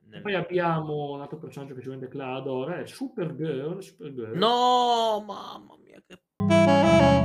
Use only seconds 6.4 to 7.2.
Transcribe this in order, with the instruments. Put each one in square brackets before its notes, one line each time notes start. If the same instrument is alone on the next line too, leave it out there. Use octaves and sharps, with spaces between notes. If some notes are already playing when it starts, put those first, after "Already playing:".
Already playing: [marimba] G#2 E3 G3
[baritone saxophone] E4
C#4
[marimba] E2 C3 F3 G#3 [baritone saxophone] E4
[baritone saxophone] C#4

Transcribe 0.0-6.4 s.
Nel... Poi abbiamo un altro personaggio che Giovanni Decla adora, è Supergirl, Supergirl. No, mamma mia, che,